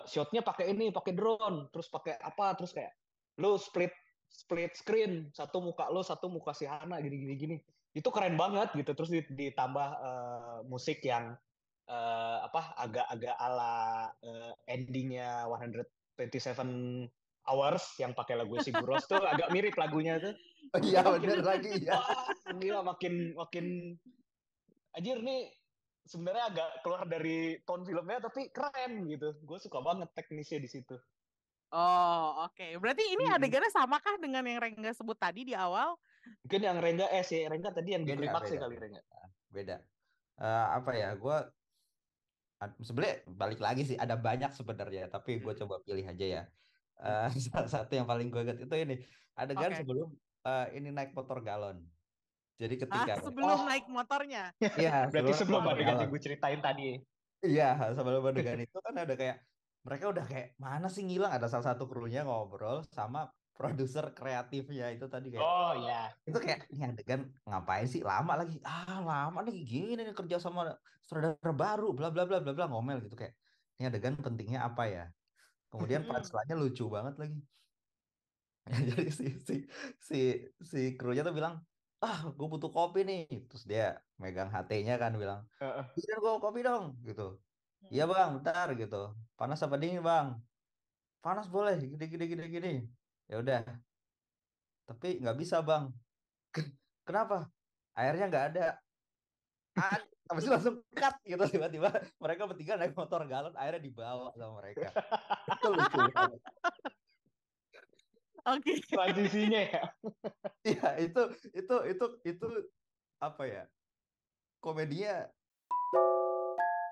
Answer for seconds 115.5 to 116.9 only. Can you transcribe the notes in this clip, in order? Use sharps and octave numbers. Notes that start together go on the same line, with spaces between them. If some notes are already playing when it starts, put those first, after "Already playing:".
B5
F#4 C5 C#5 E5 G#5 D6
F5 A5 G#6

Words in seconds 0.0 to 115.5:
shotnya pakai ini pakai drone terus pakai apa terus kayak lu split split screen satu muka lu satu muka si Hana gini gini gini itu keren banget gitu terus di- ditambah eh, musik yang eh, apa agak-agak ala eh, endingnya 127 Hours yang pakai lagu Sigur Rós tuh agak mirip lagunya tuh Oh, iya makin bener lagi ya wah gila makin makin anjir nih sebenarnya agak keluar dari tone filmnya tapi keren gitu gue suka banget teknisnya di situ Oh, oke. Berarti ini Mm-mm. adegannya samakah dengan yang Rengga sebut tadi di awal? Mungkin yang Rengga eh si Rengga tadi yang di beda klimaks sih beda kali Rengga beda. Eh, apa ya gue sebenarnya balik lagi sih ada banyak sebenarnya tapi gue Hmm. coba pilih aja ya. Eh, salah satu yang paling gue ingat itu ini adegan Oke. sebelum eh, ini naik motor galon. Jadi Ah, ketika sebelum oh. naik motornya. iya berarti sebelum adegan yang gue ceritain tadi. Iya sebelum adegan itu kan ada kayak mereka udah kayak mana sih ngilang? Ada salah satu krunya ngobrol sama produser kreatifnya itu tadi kayak oh ya itu kayak ini adegan ngapain sih? Lama lagi. Ah lama nih gini nih kerja sama sutradara baru bla bla bla bla bla ngomel gitu kayak ini adegan pentingnya apa ya? Kemudian punchline-nya lucu banget lagi. Jadi si si si si krunya tuh bilang ah gue butuh kopi nih. Terus dia megang HT-nya kan bilang bikin gue kopi dong gitu. Iya Hmm. bang bentar gitu. Panas apa dingin bang? Panas boleh. Gini gini gini gini ya udah. Tapi nggak bisa bang. Kenapa? Airnya nggak ada. Habis itu langsung cut gitu tiba-tiba mereka bertiga naik motor galon airnya dibawa sama mereka. Itu lucu banget. Oke. transisinya ya? Iya itu itu itu itu apa ya? Komedinya